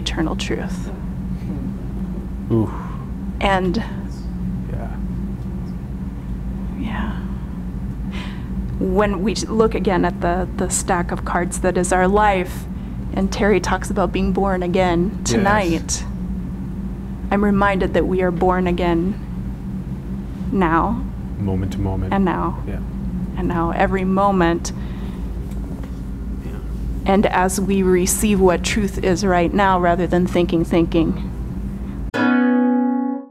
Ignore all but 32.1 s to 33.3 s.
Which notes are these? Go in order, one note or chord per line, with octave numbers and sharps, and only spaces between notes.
B3 C#4 D#4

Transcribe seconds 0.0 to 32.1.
eternal truth. Ooh. And Yeah. yeah. When we look again at the, the stack of cards that is our life, and Terry talks about being born again tonight, I'm reminded that we are born again now Moment to moment. and now Yeah. and now every moment. And as we receive what truth is right now rather than thinking, thinking,